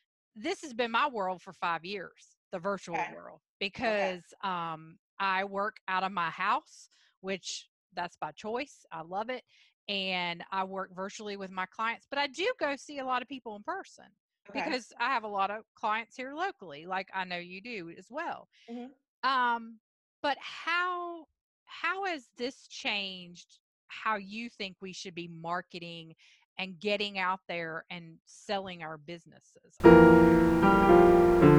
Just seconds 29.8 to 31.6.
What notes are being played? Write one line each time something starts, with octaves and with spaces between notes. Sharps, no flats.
F2 E3 A#3 A#4
G3 G4
G4
F3 F4
D3 F3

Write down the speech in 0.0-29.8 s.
this has been my world for five years, the virtual okay. world, because okay. um, I work out of my house, which that's by choice. I love it. And I work virtually with my clients, but I do go see a lot of people in person okay. because I have a lot of clients here locally, like I know you do as well. Mm-hmm. Um, but how how has this changed how you think we should be marketing and getting out there and selling our businesses?